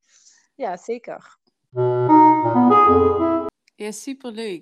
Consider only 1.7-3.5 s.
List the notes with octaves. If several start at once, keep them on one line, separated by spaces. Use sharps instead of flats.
B2
D#4
A#2
B3
G#4
F2
E4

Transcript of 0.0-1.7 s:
ja, zeker.